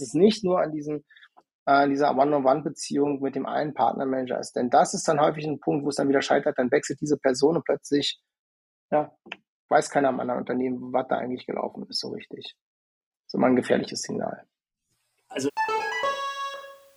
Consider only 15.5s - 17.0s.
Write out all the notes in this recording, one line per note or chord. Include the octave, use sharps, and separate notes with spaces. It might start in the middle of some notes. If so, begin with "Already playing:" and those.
A5
A4
G#5
B5
C#5